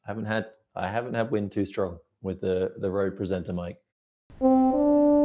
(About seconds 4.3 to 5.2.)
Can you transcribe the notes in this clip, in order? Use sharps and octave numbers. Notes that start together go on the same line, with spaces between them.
C4
D4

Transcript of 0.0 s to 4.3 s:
I haven't had I haven't had wind too strong with the the Rode presenter mic,